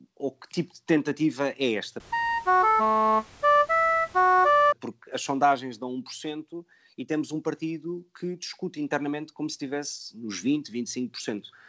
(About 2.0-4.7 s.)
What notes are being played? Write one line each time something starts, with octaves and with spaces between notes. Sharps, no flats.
A#5
F#4
A4
A3
D5
E5
F#4
D5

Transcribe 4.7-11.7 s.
Porque as sondagens dão 1% e temos um partido que discute internamente como se estivesse nos 20%, 25%.